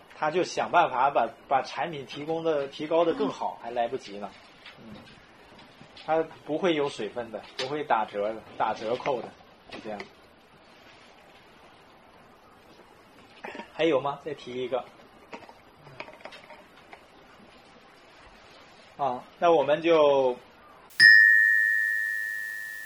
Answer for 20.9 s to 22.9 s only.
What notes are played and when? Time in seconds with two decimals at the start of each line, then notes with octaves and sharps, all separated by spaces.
21.00 A6 A#6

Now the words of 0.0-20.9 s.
他就想办法把把产品提供的提高的更好，还来不及呢，嗯，他不会有水分的，不会打折的，打折扣的，就这样。还有吗？再提一个。啊，那我们就